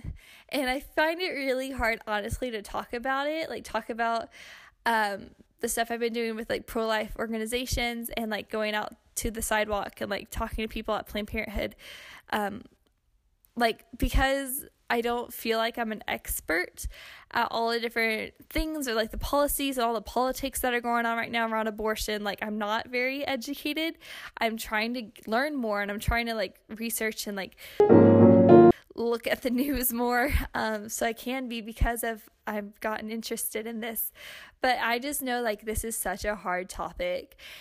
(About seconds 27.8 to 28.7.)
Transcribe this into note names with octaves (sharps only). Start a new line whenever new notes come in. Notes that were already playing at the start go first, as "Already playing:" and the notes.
Already playing: G#4
G#2 F3 A#3 C#4
A#2 F#3 C#4
D#3 A#3 F4